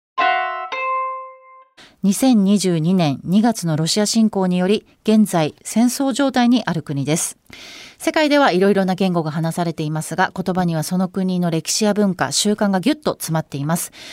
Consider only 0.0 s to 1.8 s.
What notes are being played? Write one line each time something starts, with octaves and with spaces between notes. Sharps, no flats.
F#4 E5 F5 C6
C5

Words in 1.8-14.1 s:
2022年2月のロシア侵攻により、現在戦争状態にある国です。世界ではいろいろな言語が話されていますが、言葉にはその国の歴史や文化、習慣がぎゅっと詰まっています。